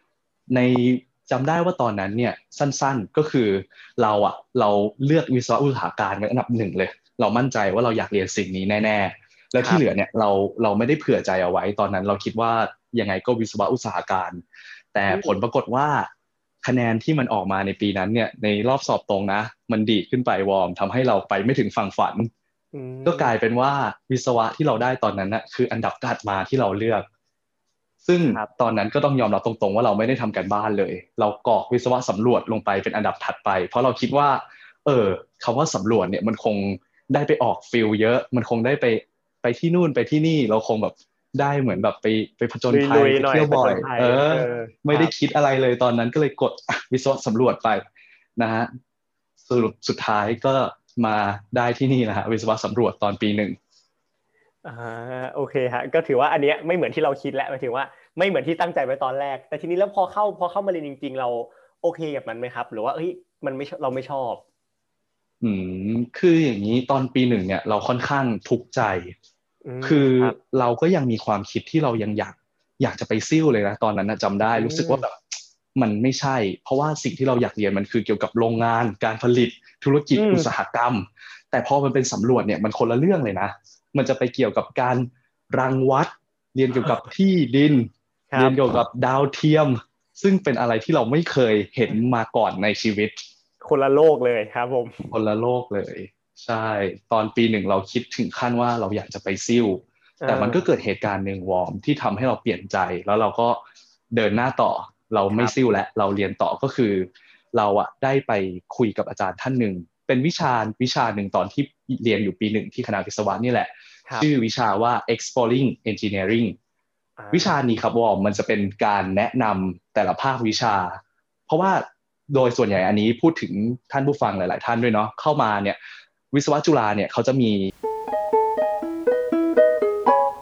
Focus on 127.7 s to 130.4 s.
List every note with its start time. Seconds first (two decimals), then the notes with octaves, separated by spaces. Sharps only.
127.83 A4
128.07 D#5 G#5
128.33 A4
128.57 D#5 G#5
128.82 E4
129.07 B4 D#5
129.32 E4
129.56 B4 D#5
129.82 G#4
130.06 C#5 G#5 B5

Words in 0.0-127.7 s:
ในจำได้ว่าตอนนั้นเนี่ยสั้นๆก็คือเราอะเราเลือกวิศวะอุตสาหการเป็นอันดับหนึ่งเลยเรามั่นใจว่าเราอยากเรียนสิ่งนี้แน่ๆ แล้วที่เหลือเนี่ยเราเราไม่ได้เผื่อใจเอาไว้ ตอนนั้นเราคิดว่ายังไงก็วิศวะอุตสาหการแต่ผลปรากฏว่าคะแนนที่มันออกมาในปีนั้นเนี่ยในรอบสอบตรงนะมันดีขึ้นไปวอร์มทำให้เราไปไม่ถึงฝั่งฝันก็กลายเป็นว่าวิศวะที่เราได้ตอนนั้นนะคืออันดับถัดมาที่เราเลือกซึ่งครับตอนนั้นก็ต้องยอมรับตรงๆ ว่าเราไม่ได้ทำการบ้านเลย เรากรอกวิศวะสำรวจลงไปเป็นอันดับถัดไป เพราะเราคิดว่าเออคำว่าสำรวจเนี่ยมันคงได้ไปออกฟิลเยอะ มันคงได้ไปไปที่นู่นไปที่นี่เราคงแบบได้เหมือนแบบไปไปผจญภัยลุยไปๆหน่อยเที่ยวบ่อยผจญภัยเออเออ ไม่ได้ครับคิดอะไรเลยตอนนั้นก็เลยกดวิศวะสำรวจไปนะฮะสรุปสุดท้ายก็มาได้ที่นี่นะฮะวิศวะสำรวจตอนปีหนึ่งอ่าโอเคฮะก็ถือว่าอันเนี้ยไม่เหมือนที่เราคิดแล้วหมายถึงว่าไม่เหมือนที่ตั้งใจไว้ตอนแรก แต่ทีนี้แล้วพอเข้าพอเข้ามาเรียนจริง ๆ เราโอเคกับมันไหมครับ หรือว่าเฮ้ยมันไม่ชอบเราไม่ชอบอืมคืออย่างนี้ตอนปีหนึ่งเนี่ย เราค่อนข้างทุกข์ใจมคือรับเราก็ยังมีความคิดที่เรายังอยากอยากจะไปซิ่วเลยนะตอนนั้นนะจำได้อืมรู้สึกว่าแบบมันไม่ใช่ เพราะว่าสิ่งที่เราอยากเรียนมันคือเกี่ยวกับโรงงาน การผลิตธุรกิจอุตสาหกรรมแต่พอมันเป็นสำรวจเนี่ยมันคนละเรื่องเลยนะมันจะไปเกี่ยวกับการรังวัดเรียนเกี่ยวกับที่ดินครับเรียนเกี่ยวกับดาวเทียมซึ่งเป็นอะไรที่เราไม่เคยเห็นมาก่อนในชีวิตคนละโลกเลยครับผม คนละโลกเลยใช่ตอนปีหนึ่งเราคิดถึงขั้นว่าเราอยากจะไปซิ่วแต่มันก็เกิดเหตุการณ์หนึ่งวอร์มที่ทำให้เราเปลี่ยนใจแล้วเราก็เดินหน้าต่อเราไม่ซิ่วแล้วเราเรียนต่อก็คือเราอะได้ไปคุยกับอาจารย์ท่านหนึ่งเป็นวิชาวิชาหนึ่งตอนที่เรียนอยู่ปีหนึ่งที่คณะวิศวะนี่แหละ ครับชื่อวิชาว่า exploring engineering อ่วิชานี้ครับวอร์มมันจะเป็นการแนะนำแต่ละภาควิชาเพราะว่าโดยส่วนใหญ่อันนี้พูดถึงท่านผู้ฟังหลาย ๆ ท่านด้วยเนาะเข้ามาเนี่ยวิศวะจุฬาเนี่ยเขาจะมี